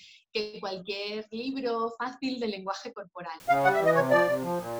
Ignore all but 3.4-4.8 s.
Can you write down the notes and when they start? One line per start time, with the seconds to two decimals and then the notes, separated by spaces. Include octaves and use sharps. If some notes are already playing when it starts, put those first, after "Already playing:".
3.49 C#3 F5
3.64 G3 F#5
3.74 E5
3.80 E3
3.86 D#5
3.95 C3 C#5
4.11 F3 D5
4.27 C3
4.42 F3
4.58 A#2